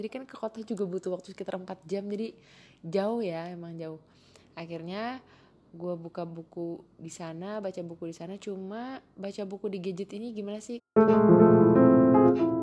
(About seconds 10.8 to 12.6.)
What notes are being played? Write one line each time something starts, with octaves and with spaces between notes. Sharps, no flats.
A3
A3
G#3
F3
A3
G#3
E4
C4
G#4
F4
E4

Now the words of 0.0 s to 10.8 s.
Jadi kan ke kota juga butuh waktu sekitar 4 jam. Jadi jauh ya emang jauh. Akhirnya gue buka buku di sana baca buku di sana. Cuma baca buku di gadget ini gimana sih?